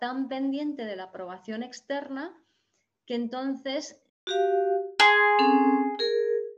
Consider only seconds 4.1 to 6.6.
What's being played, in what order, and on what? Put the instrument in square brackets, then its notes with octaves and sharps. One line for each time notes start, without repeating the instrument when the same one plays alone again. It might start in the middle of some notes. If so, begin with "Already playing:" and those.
[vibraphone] F#4 G4 F5
[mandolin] G#4 [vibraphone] C6
[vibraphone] C4 C#4 A4
G#4 A#4